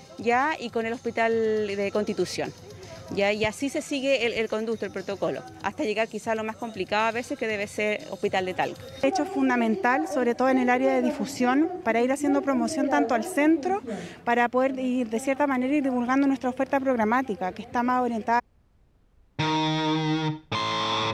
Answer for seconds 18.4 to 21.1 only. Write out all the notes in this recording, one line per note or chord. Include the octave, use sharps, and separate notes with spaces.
D#3
A2 C6